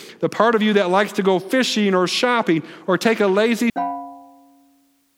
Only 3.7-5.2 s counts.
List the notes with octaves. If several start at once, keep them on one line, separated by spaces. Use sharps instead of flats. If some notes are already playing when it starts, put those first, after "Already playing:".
C#4 C5 F5 G5 B5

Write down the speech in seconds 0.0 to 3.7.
the part of you that likes to go fishing or shopping or take a lazy